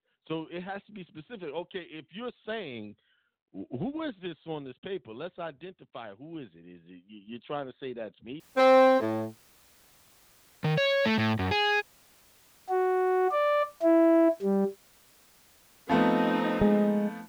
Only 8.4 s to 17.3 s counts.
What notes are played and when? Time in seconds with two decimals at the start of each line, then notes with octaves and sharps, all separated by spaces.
8.57 C4
9.00 A2
10.64 D#3
10.78 C#5
11.06 A3
11.18 A2
11.39 F#2
11.51 G#4
12.69 F#4
13.32 D5
13.82 E4
14.42 G3
15.89 F3 A3 B3 C4 D#4
16.61 G#3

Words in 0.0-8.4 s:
So it has to be specific. Okay, if you're saying, who is this on this paper? Let's identify who is it. Is it you're trying to say that's me?